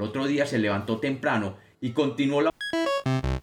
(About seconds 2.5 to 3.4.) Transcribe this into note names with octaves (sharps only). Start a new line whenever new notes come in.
G#6
E4
C#5
C3
C2